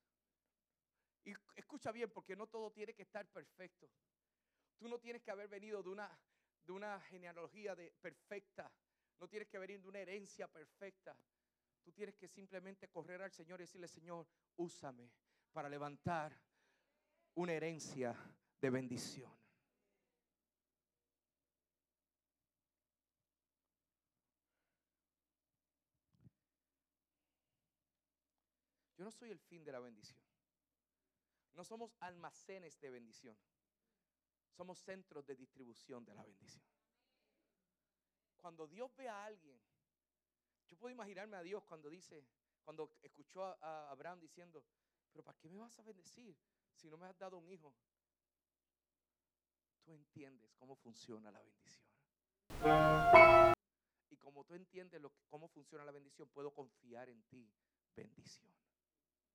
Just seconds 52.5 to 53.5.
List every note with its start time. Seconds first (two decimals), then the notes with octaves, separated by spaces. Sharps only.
52.64 D#3 F5
53.13 A#2 E5 B5 C#7